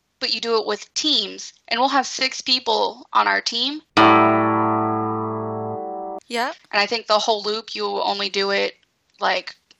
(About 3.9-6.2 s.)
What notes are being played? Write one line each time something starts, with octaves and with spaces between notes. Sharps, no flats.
A2 F#3 G3 E4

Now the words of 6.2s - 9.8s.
Yeah. And I think the whole loop, you only do it like